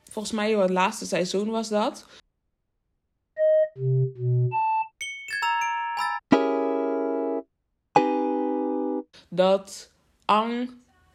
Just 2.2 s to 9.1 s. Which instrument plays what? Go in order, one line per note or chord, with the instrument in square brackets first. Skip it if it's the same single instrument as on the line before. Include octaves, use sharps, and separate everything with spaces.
[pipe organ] D#5
C3
B2
A5
[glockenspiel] C#7 G7
G#6 A6 E7
A#5 E6 F7
D7
G#5 B5 E6 A6
[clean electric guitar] C#4 E4 G4 G#4 A#4 C#5
C4 D#4 G4 B4 G#5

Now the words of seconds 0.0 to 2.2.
volgens mij het laatste seizoen was dat,